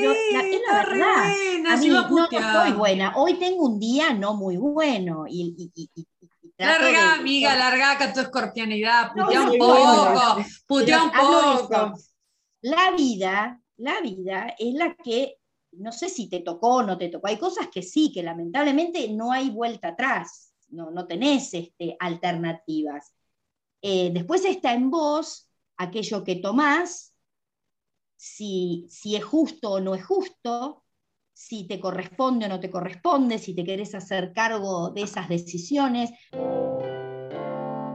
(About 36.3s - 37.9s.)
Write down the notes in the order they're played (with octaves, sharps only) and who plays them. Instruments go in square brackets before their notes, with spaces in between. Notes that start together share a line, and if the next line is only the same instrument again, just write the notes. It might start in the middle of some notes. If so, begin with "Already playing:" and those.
[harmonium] G2 D3 E3 [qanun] C4
[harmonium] C3
[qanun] G4 B4
[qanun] D3 F4 [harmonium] A3 C4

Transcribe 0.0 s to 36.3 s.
pero la- es la Está re verdad. buena. a mí no, no buena. Hoy tengo un día no muy bueno. Y, y- y- Larga, de- amiga, larga acá tu escorpianidad. No, Putea no, un poco. Putea un poco. La vida, la vida es la que, no sé si te tocó o no te tocó. Hay cosas que sí, que lamentablemente no hay vuelta atrás. No, no tenés este, alternativas. Eh, después está en vos aquello que tomás, si, si es justo o no es justo, si te corresponde o no te corresponde, si te querés hacer cargo de esas decisiones.